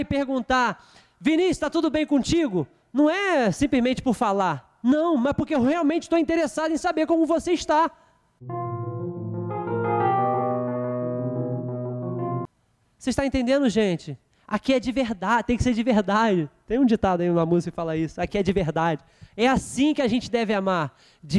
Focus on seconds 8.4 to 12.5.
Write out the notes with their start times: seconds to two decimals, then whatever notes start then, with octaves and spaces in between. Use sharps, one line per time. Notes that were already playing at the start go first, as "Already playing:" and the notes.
Already playing: B2
8.49 E3 F4
8.66 A2
8.83 E3
9.00 F3
9.17 A2
9.34 F3
9.50 F3 G#4
9.67 A2 A#4
9.84 F3 G#4
10.00 B2 G4
10.18 B2
10.34 B2
10.51 B2
10.67 B2
10.85 B2
11.02 E3
11.18 C3
11.35 E3
11.53 B2
11.68 B2
11.86 B2
12.02 F3 F#4
12.19 C3 F4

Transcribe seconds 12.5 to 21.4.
Você está entendendo, gente? Aqui é de verdade, tem que ser de verdade. Tem um ditado aí uma música que fala isso. Aqui é de verdade. É assim que a gente deve amar, de